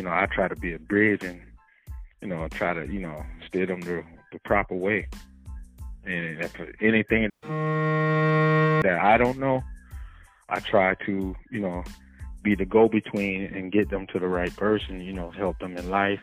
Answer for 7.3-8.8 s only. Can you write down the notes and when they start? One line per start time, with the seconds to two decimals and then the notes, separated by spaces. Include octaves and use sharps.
7.48 D#3